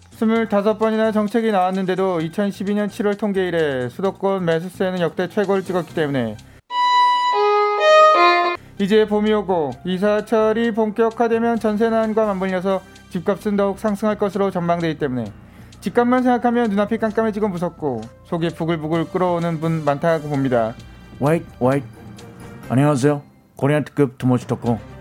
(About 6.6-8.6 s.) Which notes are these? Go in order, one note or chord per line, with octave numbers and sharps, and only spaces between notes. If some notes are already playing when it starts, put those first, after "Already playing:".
B5
G#4
D#5
F4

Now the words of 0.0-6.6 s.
25번이나 정책이 나왔는데도 2012년 7월 통계 이래 수도권 매수세는 역대 최고를 찍었기 때문에